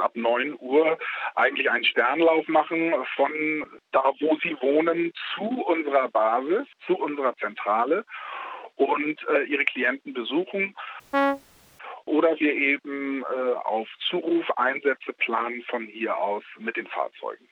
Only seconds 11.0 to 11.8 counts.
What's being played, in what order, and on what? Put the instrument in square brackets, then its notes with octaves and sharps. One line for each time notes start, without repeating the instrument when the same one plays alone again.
[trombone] C#4